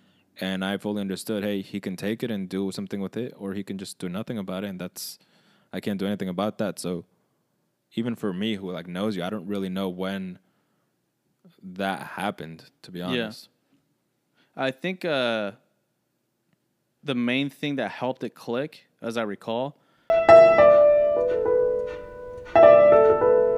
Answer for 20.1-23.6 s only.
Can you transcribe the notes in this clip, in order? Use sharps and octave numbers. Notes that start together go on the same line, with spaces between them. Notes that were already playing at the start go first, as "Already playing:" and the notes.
Already playing: E5
E5
D5
B4
A4
B4
E5
D5
A4
A4
B4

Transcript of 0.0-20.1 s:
and i fully understood hey he can take it and do something with it or he can just do nothing about it and that's i can't do anything about that so even for me who like knows you i don't really know when that happened to be honest I think uh, the main thing that helped it click, as I recall,